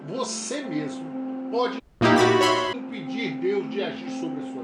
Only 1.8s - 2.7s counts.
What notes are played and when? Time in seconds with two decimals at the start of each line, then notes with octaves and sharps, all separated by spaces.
2.01 A#2 A#3 D#4 E4 G4
2.16 F#4 B5 A6 B6
2.41 C#5 E5 B5 C6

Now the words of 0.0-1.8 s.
você mesmo pode